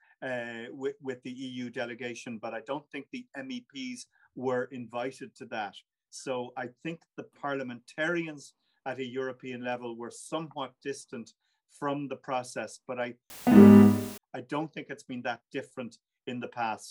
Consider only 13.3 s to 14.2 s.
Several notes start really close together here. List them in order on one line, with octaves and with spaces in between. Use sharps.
B3 G#2 G3 G#3